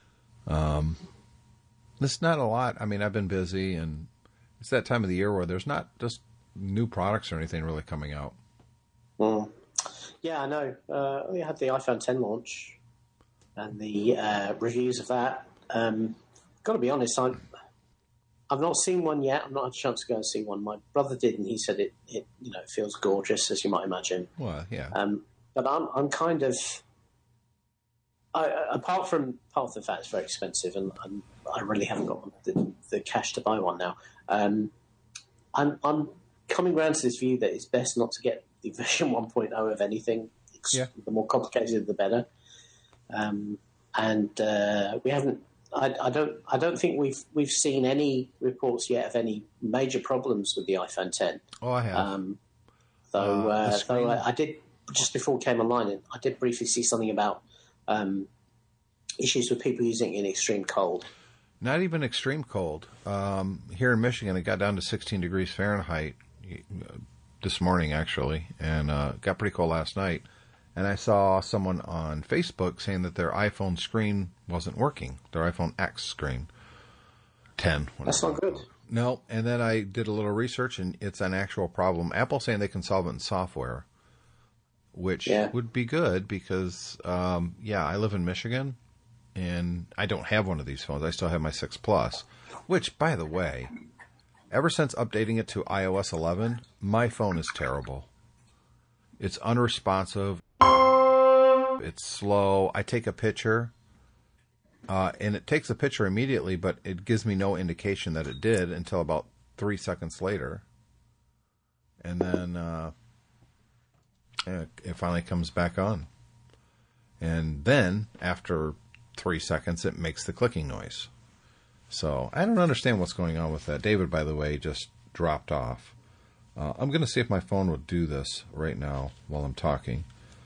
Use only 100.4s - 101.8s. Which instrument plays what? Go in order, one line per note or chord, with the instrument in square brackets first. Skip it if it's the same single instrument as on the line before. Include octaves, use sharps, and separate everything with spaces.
[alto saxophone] C4 [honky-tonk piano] C6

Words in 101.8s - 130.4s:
It's slow. I take a picture. Uh, and it takes a picture immediately, but it gives me no indication that it did until about three seconds later. And then uh, it finally comes back on. And then, after three seconds, it makes the clicking noise. So I don't understand what's going on with that. David, by the way, just dropped off. Uh, I'm going to see if my phone will do this right now while I'm talking.